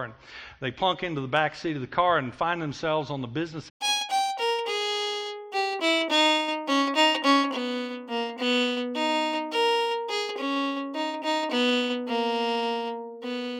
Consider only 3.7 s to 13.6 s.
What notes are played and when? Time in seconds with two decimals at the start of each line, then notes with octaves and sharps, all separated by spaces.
3.82 G#5
4.10 G5
4.39 A#4
4.67 G#4
5.53 G4
5.81 E4
6.10 D#4
6.67 C#4
6.96 D#4
7.24 C#4
7.52 B3
8.09 A#3
8.38 B3
8.95 D#4
9.52 A#4
10.09 G#4
10.37 C#4
10.94 D#4
11.23 D#4
11.51 B3
12.08 A#3
13.23 B3